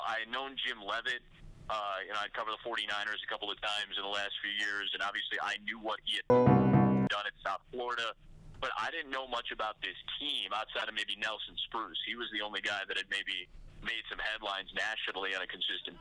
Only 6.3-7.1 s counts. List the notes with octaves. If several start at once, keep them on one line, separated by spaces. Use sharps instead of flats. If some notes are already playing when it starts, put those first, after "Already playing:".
Already playing: B2 B4
C2
C2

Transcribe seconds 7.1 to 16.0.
done at South Florida. But I didn't know much about this team outside of maybe Nelson Spruce. He was the only guy that had maybe made some headlines nationally on a consistent